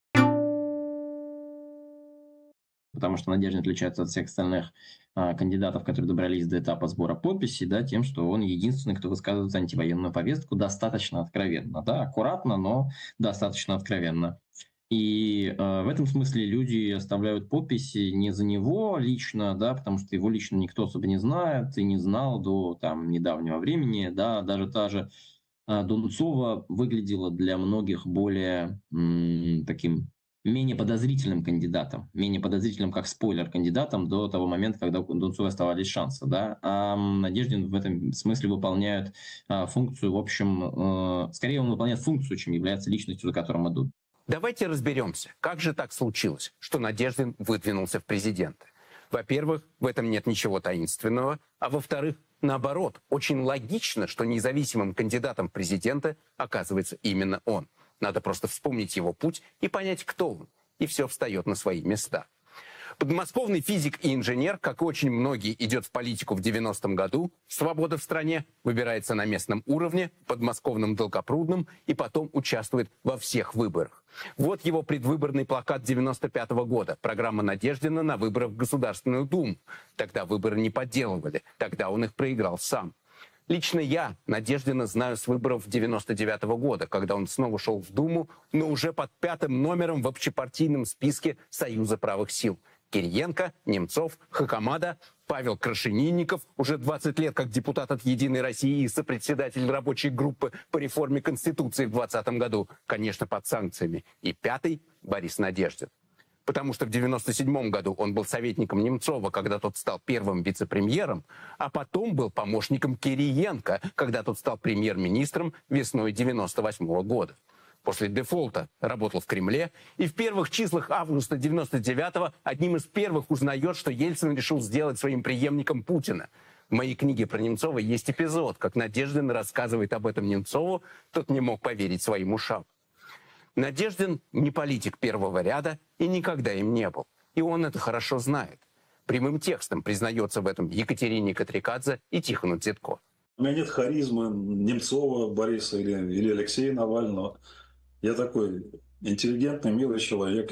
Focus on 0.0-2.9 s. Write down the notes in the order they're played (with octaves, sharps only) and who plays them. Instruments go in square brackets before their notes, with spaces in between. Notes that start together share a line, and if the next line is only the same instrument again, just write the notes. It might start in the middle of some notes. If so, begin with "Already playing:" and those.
[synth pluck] A#2 C4 D7 [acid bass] D4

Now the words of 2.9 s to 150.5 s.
Потому что Надежда отличается от всех остальных а, кандидатов, которые добрались до этапа сбора подписей, да, тем, что он единственный, кто высказывает антивоенную повестку достаточно откровенно. Да, аккуратно, но достаточно откровенно. И э, в этом смысле люди оставляют подписи не за него лично, да, потому что его лично никто особо не знает и не знал до там, недавнего времени. Да, даже та же э, Дунцова выглядела для многих более м, таким менее подозрительным кандидатом, менее подозрительным как спойлер кандидатом до того момента, когда у Дунцова оставались шансы. Да? А Надеждин в этом смысле выполняет а, функцию, в общем, э, скорее он выполняет функцию, чем является личностью, за которым идут. Давайте разберемся, как же так случилось, что Надеждин выдвинулся в президенты. Во-первых, в этом нет ничего таинственного, а во-вторых, наоборот, очень логично, что независимым кандидатом в президенты оказывается именно он. Надо просто вспомнить его путь и понять, кто он. И все встает на свои места. Подмосковный физик и инженер, как очень многие, идет в политику в 90-м году. Свобода в стране выбирается на местном уровне, подмосковном Долгопрудном, и потом участвует во всех выборах. Вот его предвыборный плакат 95 -го года. Программа Надеждина на выборах в Государственную Думу. Тогда выборы не подделывали. Тогда он их проиграл сам. Лично я Надеждина знаю с выборов 99 -го года, когда он снова шел в Думу, но уже под пятым номером в общепартийном списке Союза правых сил– Кириенко, Немцов, Хакамада, Павел Крашенинников, уже 20 лет как депутат от «Единой России» и сопредседатель рабочей группы по реформе Конституции в 2020 году, конечно, под санкциями. И пятый– Борис Надеждин. Потому что в 1997 году он был советником Немцова, когда тот стал первым вице-премьером, а потом был помощником Кириенко, когда тот стал премьер-министром весной 1998 года после дефолта работал в Кремле, и в первых числах августа 99-го одним из первых узнает, что Ельцин решил сделать своим преемником Путина. В моей книге про Немцова есть эпизод, как Надеждин рассказывает об этом Немцову, тот не мог поверить своим ушам. Надеждин не политик первого ряда и никогда им не был. И он это хорошо знает. Прямым текстом признается в этом Екатерине Катрикадзе и Тихону Цветко. У меня нет харизмы Немцова Бориса или, или Алексея Навального. Я такой интеллигентный, милый человек.